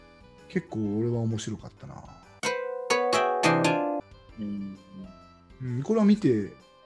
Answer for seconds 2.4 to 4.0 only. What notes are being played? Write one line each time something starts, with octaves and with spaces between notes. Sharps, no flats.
B4 C5 F#5
B3 B4 C#5
F#4 G#4 E5 G5
C3 E3 D4 D#5 G5 C6
D4 F4 G#5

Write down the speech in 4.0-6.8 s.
うん。うん、これは見て